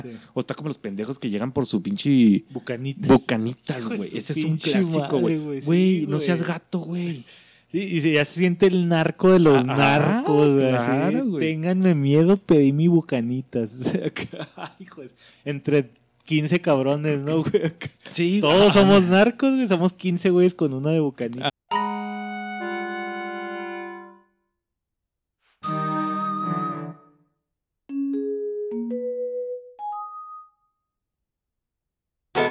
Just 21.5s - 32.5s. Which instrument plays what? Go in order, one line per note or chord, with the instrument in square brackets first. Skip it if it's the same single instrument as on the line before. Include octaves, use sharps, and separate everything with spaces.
[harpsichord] G#3 [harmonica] F#5 [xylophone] A#5 B5 A#6
[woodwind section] G3 F4
[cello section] D#3 G3 D#4 [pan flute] D#6
[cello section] D3 E3 F#3
[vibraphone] C#4
G#4
A#3
B4
G#5
D#6
[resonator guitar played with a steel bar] E2 B2 A4 [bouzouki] G#3 B3 F#4